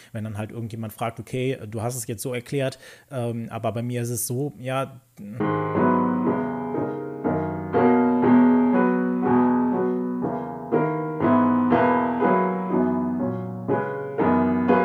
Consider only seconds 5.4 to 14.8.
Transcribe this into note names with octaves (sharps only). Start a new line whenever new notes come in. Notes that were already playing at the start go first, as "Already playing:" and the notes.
Already playing: G#2 D#3 G#3
G#2 F#3 B3 E4 B4
E2 C#3 G#3 B3 E4
C#3 G#3 D#4 A#4
F#2 D#3 A#3 D#4 A#4
B2 A#3 C#4 F#4 A#4
E2 B2 G#3 C#4
F#3 B3 F#4 B4
E2 B2 G#3 B3 F#4
F#3 B3 F#4 B4
E2 C#3 E3 A#3
D#3 A#3 E4 A#4
G#2 E3 B3 E4
E2 B2 A#3 E4 B4
F#3 A#3 E4 G#4 B4
F#2 E3 B3 D#4 F#4
A#2 F#3 C#4
C#3 G#3 C#4 G#4 B4
F#2 E3 B3 D#4 A#4
F#3 A#3 C#4 G#4 B4